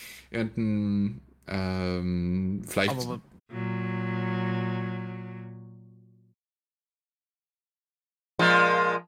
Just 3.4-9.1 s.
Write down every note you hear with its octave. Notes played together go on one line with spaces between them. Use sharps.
A#2 F#3
A#2 F3 G#3